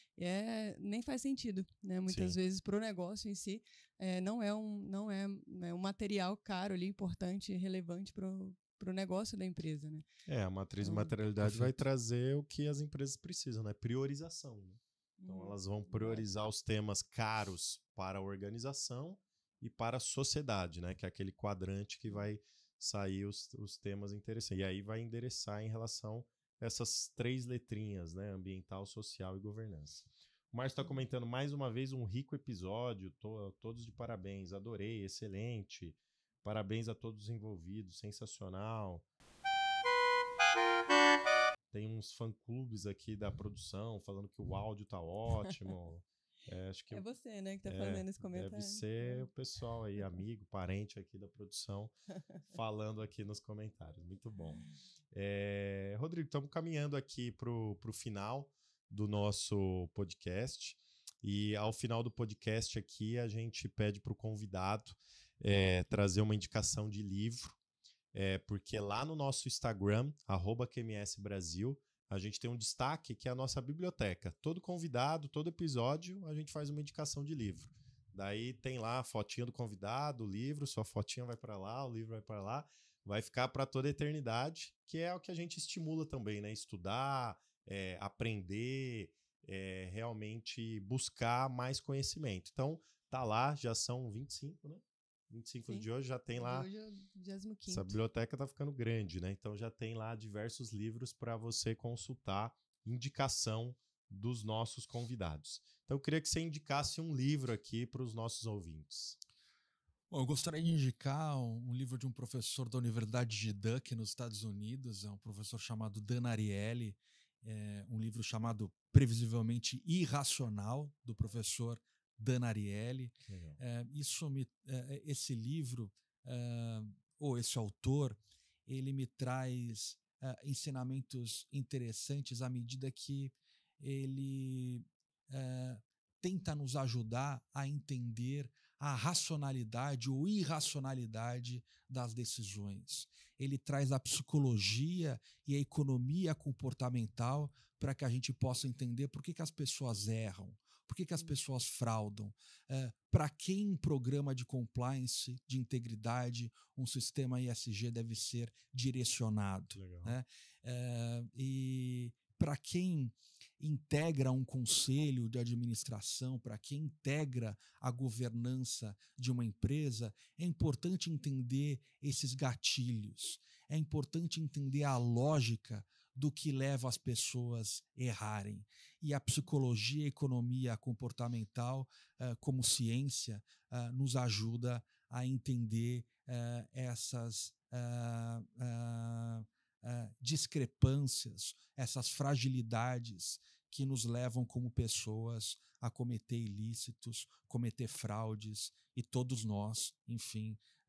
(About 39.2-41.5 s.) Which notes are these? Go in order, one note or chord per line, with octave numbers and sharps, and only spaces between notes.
G5
B4 C6
F5 G5 G#5 D#6 F#6
F4 A#4 G5
D4 F#4 A5 B5 C#6 G6
D5 D#5 F#5 D6